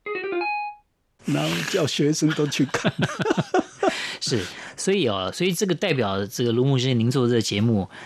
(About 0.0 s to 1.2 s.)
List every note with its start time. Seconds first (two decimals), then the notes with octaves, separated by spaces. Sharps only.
0.06 G#4
0.15 F#4
0.24 G4
0.32 F4
0.41 G#5